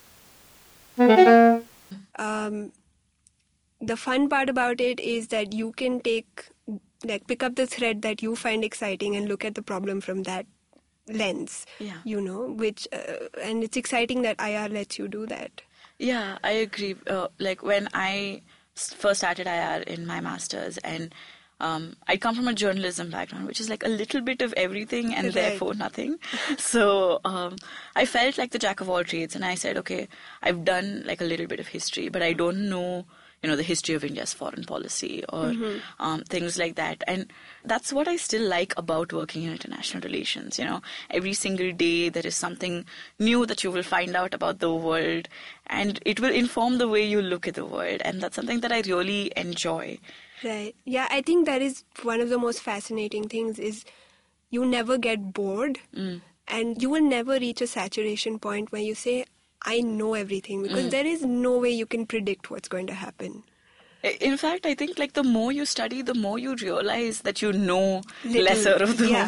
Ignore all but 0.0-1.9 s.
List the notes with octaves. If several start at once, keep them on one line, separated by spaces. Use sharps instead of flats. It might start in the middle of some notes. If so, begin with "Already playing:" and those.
B3
A3
F#4
A#3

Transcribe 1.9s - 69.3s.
Um, the fun part about it is that you can take, like, pick up the thread that you find exciting and look at the problem from that lens. Yeah. You know, which, uh, and it's exciting that IR lets you do that. Yeah, I agree. Uh, like I first started IR in my masters, and um, I come from a journalism background, which is like a little bit of everything and Right. therefore nothing. so um, I felt like the jack of all trades, and I said, okay, I've done like a little bit of history, but I don't know. You know the history of India's foreign policy or um, things like that, and that's what I still like about working in international relations. You know, every single day there is something new that you will find out about the world, and it will inform the way you look at the world, and that's something that I really enjoy. Right. Yeah, I think that is one of the most fascinating things is you never get bored mm. and you will never reach a saturation point where you say I know everything because mm. there is no way you can predict what's going to happen. In fact, I think like the more you study, the more you realize that you know Little, lesser of the yeah.